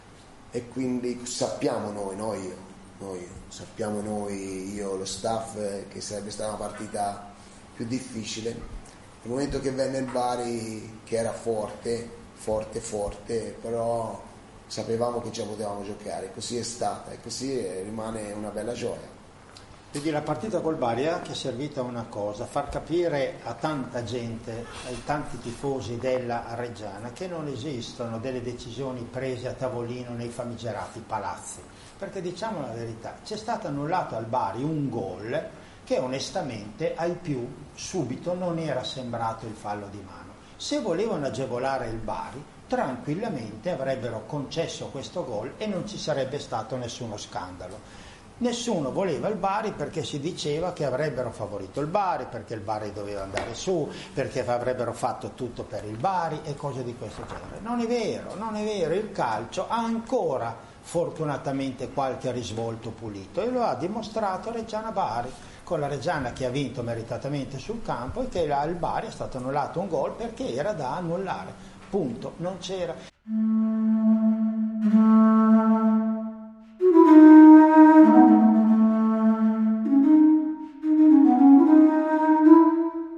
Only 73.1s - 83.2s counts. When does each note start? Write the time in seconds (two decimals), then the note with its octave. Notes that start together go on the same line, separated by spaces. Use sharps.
73.26 A3
74.82 G#3
74.89 A3
76.80 F#4
76.92 E4
77.04 D#4
78.04 A3
78.12 B3
78.26 A3
78.39 A3
78.53 A3
78.67 A3
79.84 D#4
79.88 C#4
80.02 D#4
80.82 D#4
80.96 D#4
81.09 C#4
81.23 B3
81.37 C#4
81.58 E4
81.64 D#4
82.45 E4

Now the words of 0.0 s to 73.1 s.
e quindi sappiamo noi, noi, io, noi, sappiamo noi, io, lo staff, eh, che sarebbe stata una partita più difficile. Nel momento che venne il Bari, che era forte, forte, forte, però sapevamo che già potevamo giocare, così è stata e così eh, rimane una bella gioia. Quindi la partita col Bari è anche servita a una cosa, far capire a tanta gente, ai tanti tifosi della Reggiana, che non esistono delle decisioni prese a tavolino nei famigerati palazzi. Perché diciamo la verità, c'è stato annullato al Bari un gol che onestamente ai più subito non era sembrato il fallo di mano. Se volevano agevolare il Bari, tranquillamente avrebbero concesso questo gol e non ci sarebbe stato nessuno scandalo. Nessuno voleva il Bari perché si diceva che avrebbero favorito il Bari, perché il Bari doveva andare su, perché avrebbero fatto tutto per il Bari e cose di questo genere. Non è vero, non è vero, il calcio ha ancora fortunatamente qualche risvolto pulito e lo ha dimostrato Reggiana Bari con la Reggiana che ha vinto meritatamente sul campo e che al Bari è stato annullato un gol perché era da annullare. Punto, non c'era.